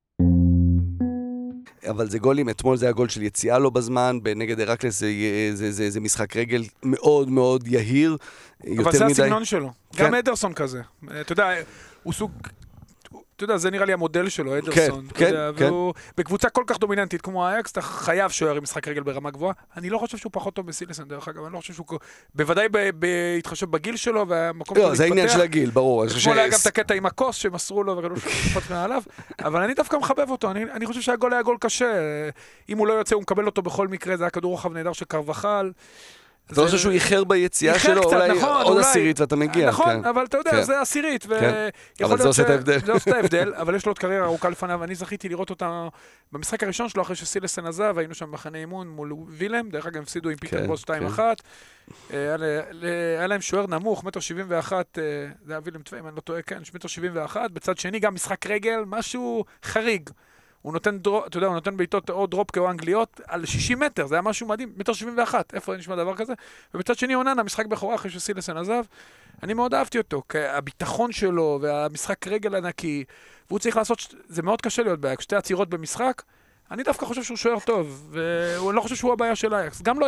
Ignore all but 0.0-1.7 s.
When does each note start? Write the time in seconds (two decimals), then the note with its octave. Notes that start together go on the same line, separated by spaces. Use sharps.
0.20 F2
1.01 B3